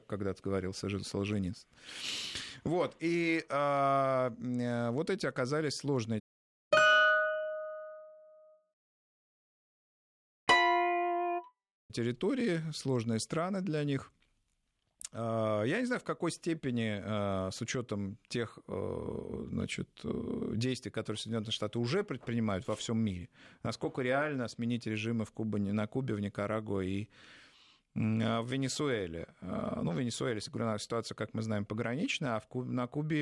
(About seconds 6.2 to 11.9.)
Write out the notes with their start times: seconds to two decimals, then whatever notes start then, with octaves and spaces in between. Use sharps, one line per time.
6.73 D#5 F#6
10.49 F4 B5